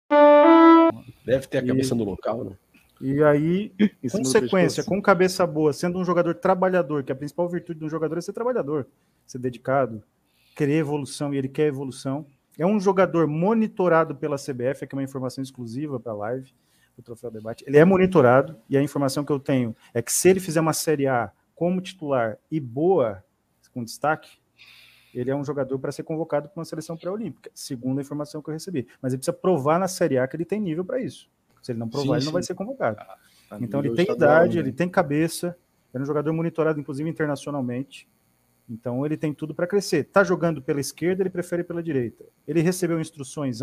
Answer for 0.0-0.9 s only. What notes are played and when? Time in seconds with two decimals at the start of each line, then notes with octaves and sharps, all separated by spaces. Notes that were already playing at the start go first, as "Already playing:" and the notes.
0.12 D4
0.44 E4